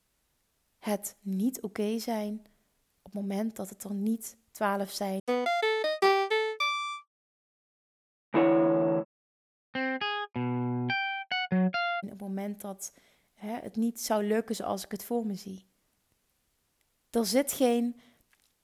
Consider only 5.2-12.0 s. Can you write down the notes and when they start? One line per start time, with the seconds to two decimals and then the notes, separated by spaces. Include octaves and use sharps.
5.28 B3
5.46 F5
5.63 A4
5.84 D#5
6.02 G4
6.31 A4
6.60 D6
8.34 D2 E3 E4 C#5 F#5
9.75 C4
10.01 G#4
10.36 B2
10.90 G5
11.32 F#5
11.52 F#3
11.74 F5